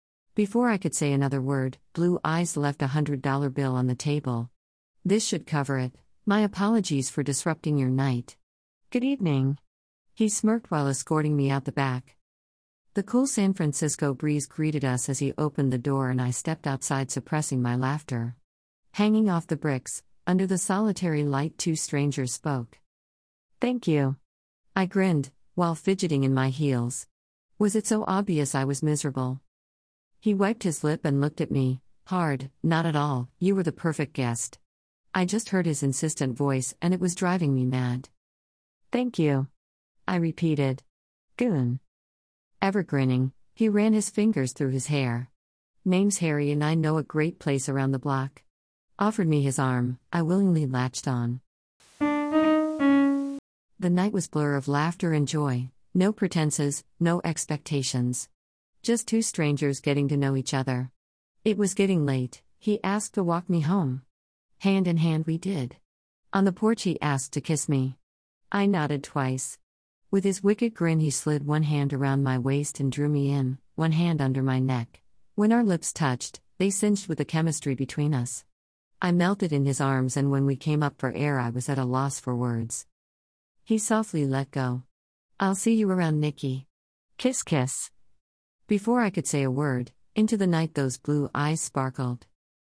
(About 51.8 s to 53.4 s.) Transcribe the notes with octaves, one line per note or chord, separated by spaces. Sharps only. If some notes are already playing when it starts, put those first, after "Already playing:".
D4
D#4
C#4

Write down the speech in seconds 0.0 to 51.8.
Before I could say another word, Blue Eyes left a hundred dollar bill on the table. This should cover it. My apologies for disrupting your night. Good evening. He smirked while escorting me out the back. The cool San Francisco breeze greeted us as he opened the door, and I stepped outside, suppressing my laughter. Hanging off the bricks, under the solitary light, two strangers spoke. Thank you. I grinned, while fidgeting in my heels. Was it so obvious I was miserable? He wiped his lip and looked at me, hard, not at all, you were the perfect guest. I just heard his insistent voice and it was driving me mad. Thank you. I repeated. Goon. Ever grinning, he ran his fingers through his hair. Name's Harry and I know a great place around the block. Offered me his arm, I willingly latched on.